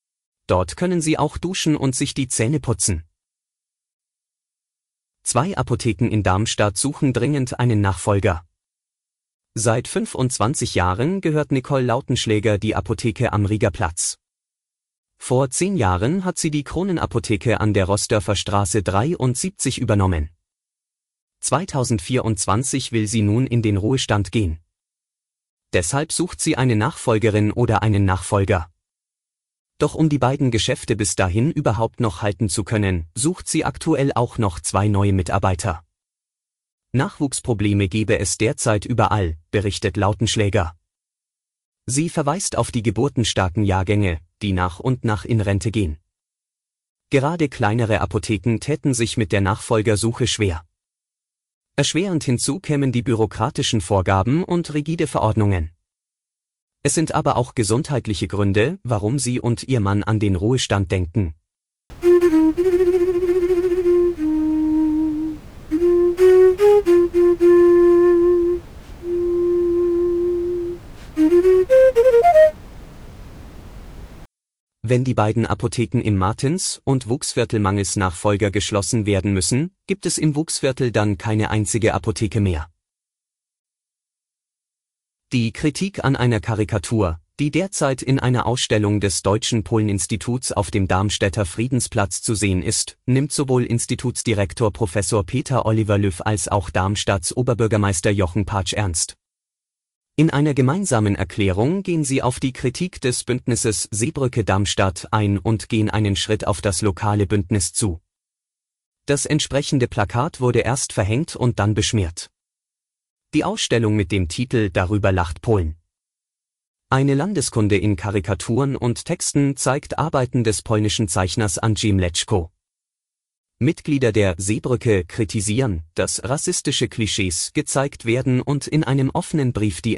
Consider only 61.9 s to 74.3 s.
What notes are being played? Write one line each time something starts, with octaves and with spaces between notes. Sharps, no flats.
F4
F4
D#4
F4
F#4
F4
F#4
F4
F#4
F4
F#4
F4
F#4
F4
F#4
F4
F#4
F4
F#4
F4
F#4
F4
D#4
D#4
F4
F#4
G#4
F4
F4
F4
F4
D#4
F4
F#4
C5
A#4
C5
A#4
F5
D#5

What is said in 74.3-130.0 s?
Wenn die beiden Apotheken im Martins- und Wuchsviertel mangels Nachfolger geschlossen werden müssen, gibt es im Wuchsviertel dann keine einzige Apotheke mehr. Die Kritik an einer Karikatur, die derzeit in einer Ausstellung des Deutschen Poleninstituts auf dem Darmstädter Friedensplatz zu sehen ist, nimmt sowohl Institutsdirektor Professor Peter Oliver Löw als auch Darmstadts Oberbürgermeister Jochen Patsch ernst. In einer gemeinsamen Erklärung gehen sie auf die Kritik des Bündnisses Seebrücke Darmstadt ein und gehen einen Schritt auf das lokale Bündnis zu. Das entsprechende Plakat wurde erst verhängt und dann beschmiert. Die Ausstellung mit dem Titel Darüber lacht Polen. Eine Landeskunde in Karikaturen und Texten zeigt Arbeiten des polnischen Zeichners Andrzej Mleczko. Mitglieder der Seebrücke kritisieren, dass rassistische Klischees gezeigt werden und in einem offenen Brief die